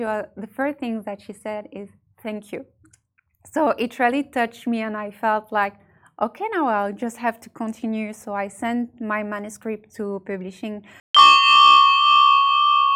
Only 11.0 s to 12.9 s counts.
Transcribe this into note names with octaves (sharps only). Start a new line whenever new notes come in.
C#6 D6 G7